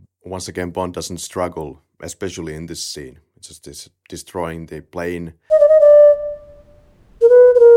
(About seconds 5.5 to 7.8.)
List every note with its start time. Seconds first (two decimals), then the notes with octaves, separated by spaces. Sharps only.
5.51 D#5
5.60 D5
5.69 D#5
5.80 D5
7.22 A#4
7.29 B4
7.55 B4
7.59 A#4